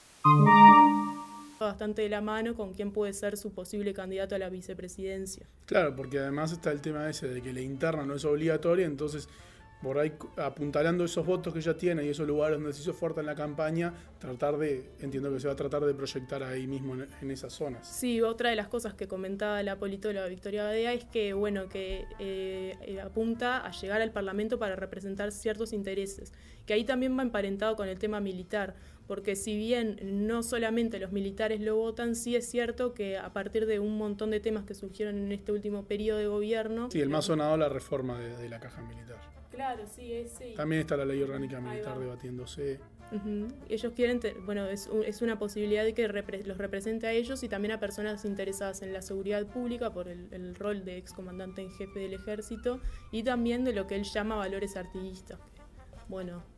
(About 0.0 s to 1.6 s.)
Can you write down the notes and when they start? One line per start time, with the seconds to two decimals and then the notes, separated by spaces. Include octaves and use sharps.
0.24 D3 C6 D#6
0.39 G#3
0.46 A#5 D6
0.53 G#3
0.68 D4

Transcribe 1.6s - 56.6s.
va bastante de la mano con quién puede ser su posible candidato a la vicepresidencia. Claro, porque además está el tema ese de que la interna no es obligatoria, entonces por ahí apuntalando esos votos que ya tiene y esos lugares donde se hizo fuerte en la campaña, tratar de, entiendo que se va a tratar de proyectar ahí mismo en, esas zonas. Sí, otra de las cosas que comentaba la politóloga Victoria Badea es que, bueno, que eh, eh, apunta a llegar al Parlamento para representar ciertos intereses, que ahí también va emparentado con el tema militar, porque si bien no solamente los militares lo votan, sí es cierto que a partir de un montón de temas que surgieron en este último periodo de gobierno... Sí, el más sonado la reforma de la caja militar. Claro, sí, ese. También está la ley orgánica militar debatiéndose. Ellos quieren, bueno, es, es, una posibilidad de que los represente a ellos y también a personas interesadas en la seguridad pública por el, rol de excomandante en jefe del ejército y también de lo que él llama valores artiguistas. Bueno,